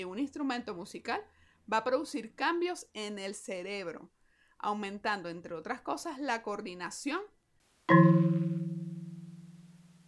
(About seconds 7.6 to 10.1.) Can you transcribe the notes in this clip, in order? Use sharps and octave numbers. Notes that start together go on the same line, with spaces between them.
D#3 F3 E4